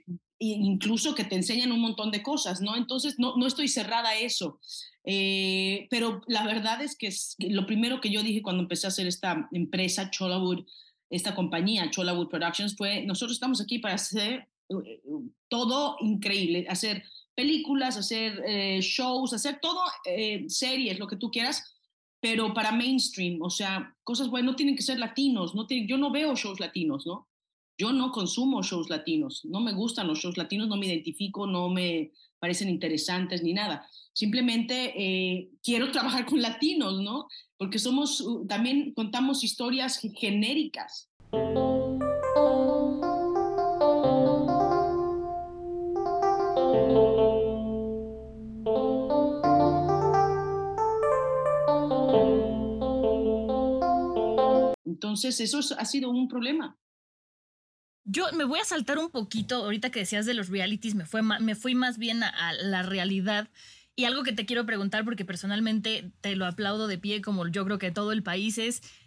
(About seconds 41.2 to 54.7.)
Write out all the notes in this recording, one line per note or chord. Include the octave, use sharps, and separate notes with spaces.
F2 C3 A3
C4
D5
C5
D4
C4
D4
F4
G4
F4
D4
D2 C3 C4
D4
F4
G4
F4
G4
F4
G4
F4
C4
C2 C3 A3
C4
A3
A3
A3
C4
D4
F2 D3 F4
D4
F4
G4
A4
G4
A4
D5
C5
D5
D4
C4
C4
C2 C3 A3
C4
A3
A3
C4
F4
A3
C4
F4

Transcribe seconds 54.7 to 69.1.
Entonces, eso ha sido un problema. Yo me voy a saltar un poquito, ahorita que decías de los realities, me, fui más bien a la realidad. Y algo que te quiero preguntar, porque personalmente te lo aplaudo de pie, como yo creo que todo el país, es